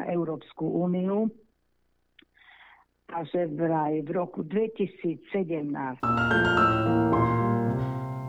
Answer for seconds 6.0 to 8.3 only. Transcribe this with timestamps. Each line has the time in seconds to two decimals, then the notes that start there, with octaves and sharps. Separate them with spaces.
6.03 A#2 E6
6.17 F6
6.30 F3 A3 G6
6.45 F6
6.57 A2 E6
6.85 E3 A#3
7.12 A#2 C6
7.40 G3 A#3
7.66 C3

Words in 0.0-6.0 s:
Európsku úniu a že vraj v roku 2017